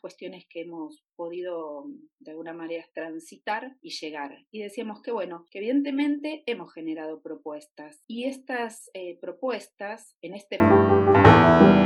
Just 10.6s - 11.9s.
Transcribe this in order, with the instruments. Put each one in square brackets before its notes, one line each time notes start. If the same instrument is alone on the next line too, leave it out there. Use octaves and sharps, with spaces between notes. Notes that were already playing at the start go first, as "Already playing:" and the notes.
Already playing: [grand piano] G2 [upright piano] A3 E4
[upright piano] G4
G4
G4
[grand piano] G2
[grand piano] E2 [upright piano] A4
[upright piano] E4
G3